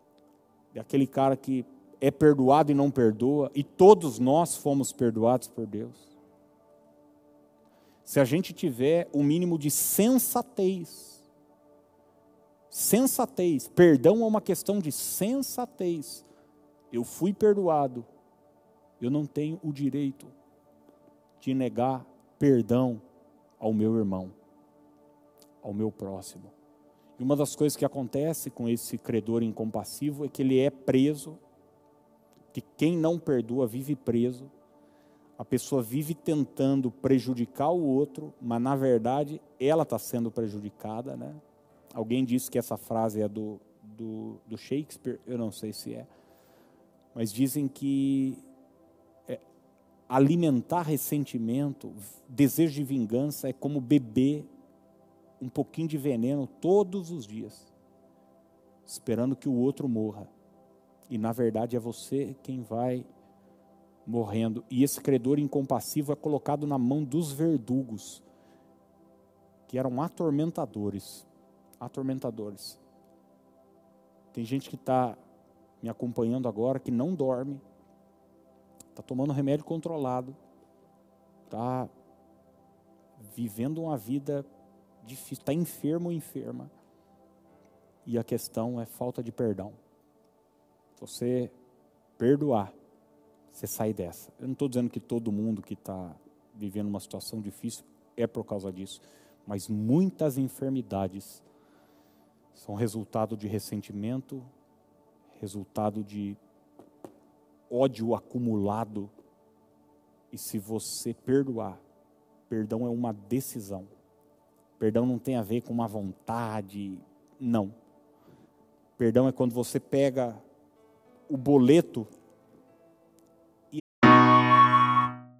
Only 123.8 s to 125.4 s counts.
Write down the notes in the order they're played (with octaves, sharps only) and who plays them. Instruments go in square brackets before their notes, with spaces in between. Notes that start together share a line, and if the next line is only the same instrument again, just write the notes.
[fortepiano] B2 D#4 [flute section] C#6